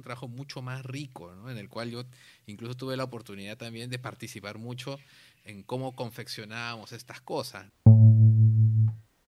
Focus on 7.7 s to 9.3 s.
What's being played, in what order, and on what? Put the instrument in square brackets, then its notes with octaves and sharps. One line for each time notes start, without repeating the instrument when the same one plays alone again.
[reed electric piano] A2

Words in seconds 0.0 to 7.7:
trabajo mucho más rico, ¿no? En el cual yo incluso tuve la oportunidad también de participar mucho en cómo confeccionábamos estas cosas,